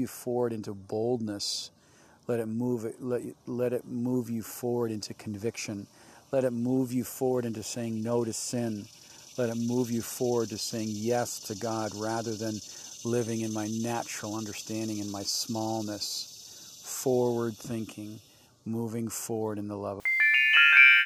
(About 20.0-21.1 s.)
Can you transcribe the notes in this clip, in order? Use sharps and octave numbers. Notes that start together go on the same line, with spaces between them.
C7
A6 D7
C#7 D#7 F7
F6 G#6 A#6 D#7 E7 F#7
G6 G#6 C#7 D7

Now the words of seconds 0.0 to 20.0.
you forward into boldness. Let it move it, let, let it move you forward into conviction. Let it move you forward into saying no to sin. Let it move you forward to saying yes to God rather than living in my natural understanding and my smallness, forward thinking, moving forward in the love